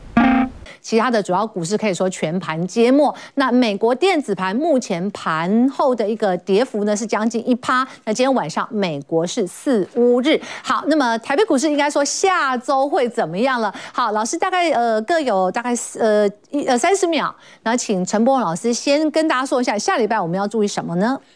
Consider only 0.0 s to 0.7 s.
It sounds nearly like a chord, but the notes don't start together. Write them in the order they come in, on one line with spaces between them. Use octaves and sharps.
A#3 C#4 C4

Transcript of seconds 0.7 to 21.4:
其他的主要股股市可以说全。盘皆末，那美国电子盘目前盘后的一个跌幅呢是将近一趴。那今天晚上美国是四乌日，好，那么台北股市应该说下周会怎么样了？好，老师大概呃各有大概呃一呃三十秒，那请陈波老师先跟大家说一下，下礼拜我们要注意什么呢？